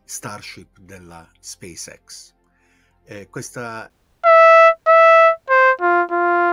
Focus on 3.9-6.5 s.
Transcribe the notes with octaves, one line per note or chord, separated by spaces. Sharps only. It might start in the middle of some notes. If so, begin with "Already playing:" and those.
E5
E5
C5
F4
F4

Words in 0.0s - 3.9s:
Starship della SpaceX. Eh, questa